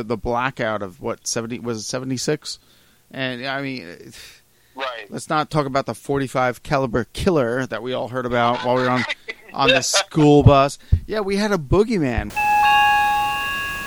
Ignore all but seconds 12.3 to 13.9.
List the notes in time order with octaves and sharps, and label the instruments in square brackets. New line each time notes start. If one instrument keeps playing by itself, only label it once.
[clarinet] G#5 [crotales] E7
[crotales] C#6 G#6 F7